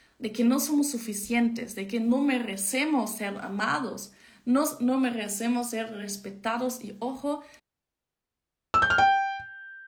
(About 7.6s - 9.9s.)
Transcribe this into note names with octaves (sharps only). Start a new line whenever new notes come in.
E6
G6
F6
G5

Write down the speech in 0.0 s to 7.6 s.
de que no somos suficientes, de que no merecemos ser amados, no, no merecemos ser respetados y ojo,